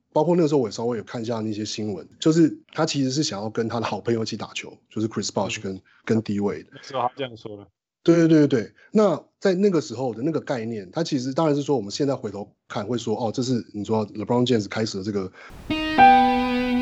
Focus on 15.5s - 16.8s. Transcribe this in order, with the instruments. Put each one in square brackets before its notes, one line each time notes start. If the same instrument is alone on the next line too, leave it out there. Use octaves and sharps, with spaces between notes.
[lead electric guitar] D#4
[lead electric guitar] B3 [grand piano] G5